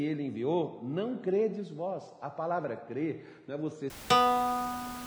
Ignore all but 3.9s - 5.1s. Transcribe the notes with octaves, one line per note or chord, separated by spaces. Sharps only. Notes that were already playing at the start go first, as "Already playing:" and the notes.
B3